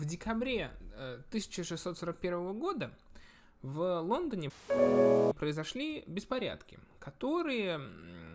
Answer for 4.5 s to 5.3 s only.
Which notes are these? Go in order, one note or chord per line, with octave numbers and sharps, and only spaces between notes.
B2 G#3 B3 E4 G#4 C#5
D5
C#5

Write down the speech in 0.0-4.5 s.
декабре 1641 э, года в Лондоне